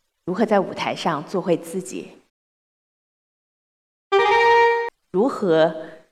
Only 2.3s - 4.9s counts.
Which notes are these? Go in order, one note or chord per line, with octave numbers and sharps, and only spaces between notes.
G4
A#4
G#4
A#4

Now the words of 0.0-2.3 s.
如何在舞台上做回自己，